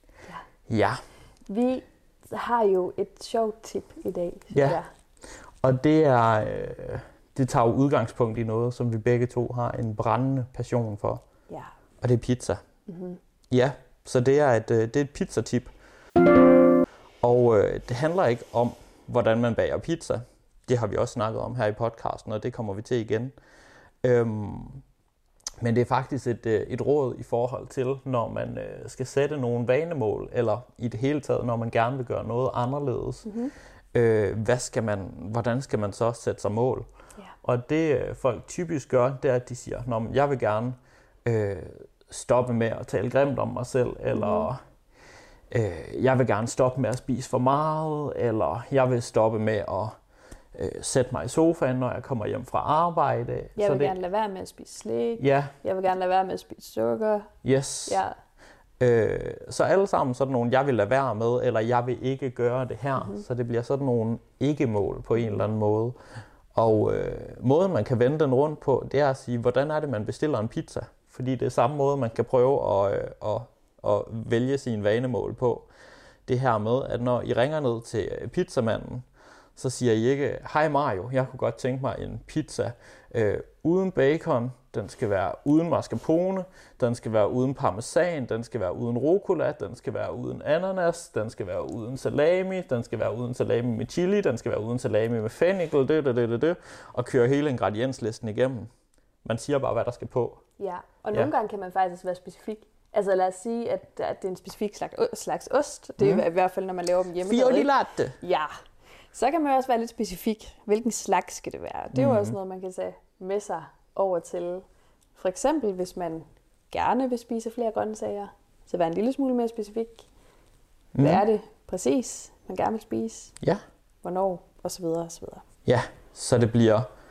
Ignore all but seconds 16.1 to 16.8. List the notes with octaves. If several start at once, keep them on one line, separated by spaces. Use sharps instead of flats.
F3 C4 F4 F5
D4 D5
C4 C5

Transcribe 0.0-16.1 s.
Ja. Ja, Vi har jo et sjovt tip i dag, synes Ja. jeg. og det er øh, det tager jo udgangspunkt i noget, som vi begge to har en brændende passion for, Ja. og det er pizza. Mm-hmm. Ja, så det er et, øh, det er et pizzatip,